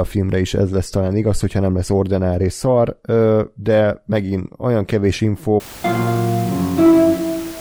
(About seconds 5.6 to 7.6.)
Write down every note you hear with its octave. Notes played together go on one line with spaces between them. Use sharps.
A#2 F#3 A#3 F4 F5
F#2 C#3 F3
E4 E5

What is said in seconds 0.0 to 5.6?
filmre is ez lesz talán igaz, hogyha nem lesz ordinári szar, de megint olyan kevés infó